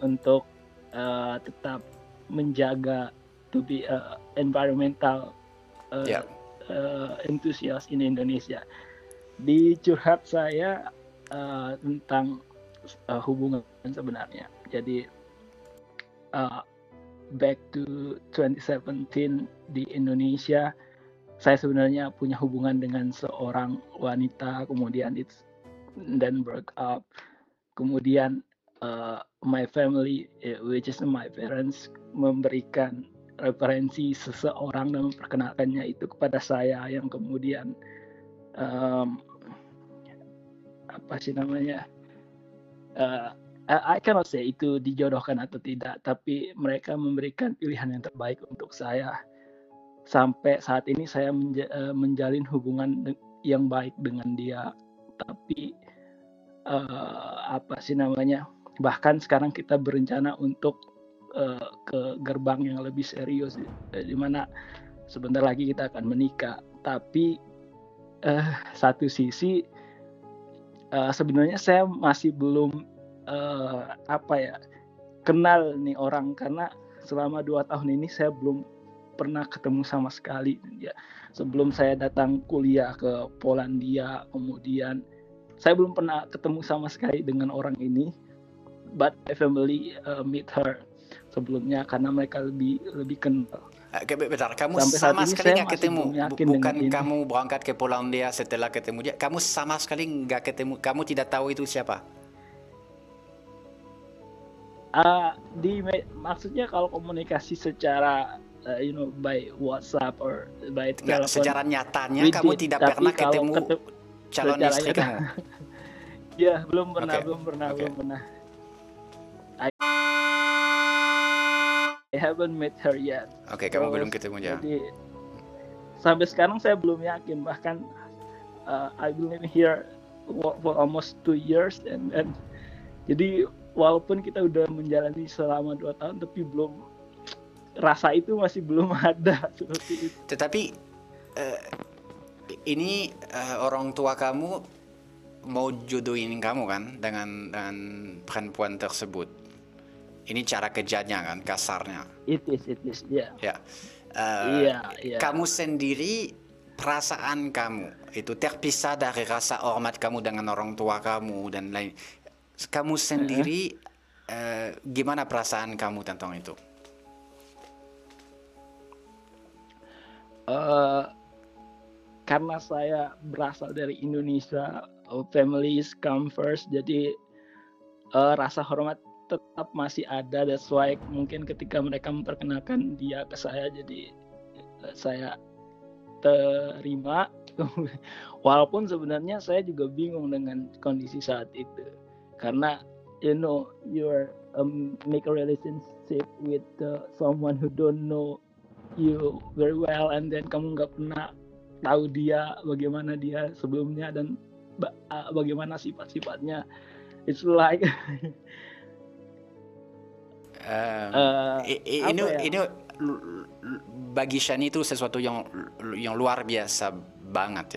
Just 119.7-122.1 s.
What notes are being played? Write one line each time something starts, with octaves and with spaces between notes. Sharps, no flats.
D4 C6 D6 D#6 F#6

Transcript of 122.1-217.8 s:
haven't met her yet Oke, kamu Terus, belum ketemu dia. jadi sampai sekarang saya belum yakin bahkan uh, I been here for, almost two years and and jadi walaupun kita udah menjalani selama dua tahun tapi belum rasa itu masih belum ada seperti itu Tetapi eh, ini eh, orang tua kamu mau jodohin kamu kan dengan dengan perempuan tersebut. Ini cara kerjanya kan kasarnya. it is it is ya Ya. Eh, Iya, iya. Kamu sendiri perasaan kamu itu terpisah dari rasa hormat kamu dengan orang tua kamu dan lain. Kamu sendiri eh, gimana perasaan kamu tentang itu? Eh, karena saya berasal dari Indonesia, uh, families come first, jadi eh, rasa hormat tetap masih ada. That's why mungkin ketika mereka memperkenalkan dia ke saya, jadi eh, saya terima. Walaupun sebenarnya saya juga bingung dengan kondisi saat itu, karena you know you're um, make a relationship with uh, someone who don't know you very well and then kamu nggak pernah tahu dia bagaimana dia sebelumnya dan ba- bagaimana sifat-sifatnya it's like Eh, ini ya? ini bagi Shani itu sesuatu yang yang luar biasa banget